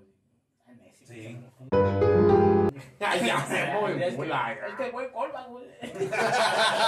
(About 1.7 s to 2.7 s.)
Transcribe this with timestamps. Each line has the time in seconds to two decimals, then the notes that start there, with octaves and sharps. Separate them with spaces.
1.72 G2 B4
2.01 G#4
2.15 F3 G#3
2.29 G4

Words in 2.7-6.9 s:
Ay, ya se Ya, mueve es que- mula. Es que güey, colma, güey.